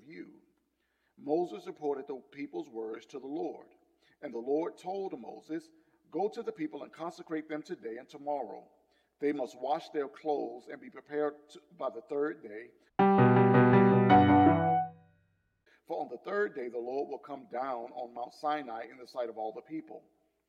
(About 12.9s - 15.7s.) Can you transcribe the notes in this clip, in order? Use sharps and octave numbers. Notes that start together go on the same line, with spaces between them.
G3
B2
G3
B2
G3
B2
G2 F#5
G2
E3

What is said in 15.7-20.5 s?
for on the third day the Lord will come down on Mount Sinai in the sight of all the people.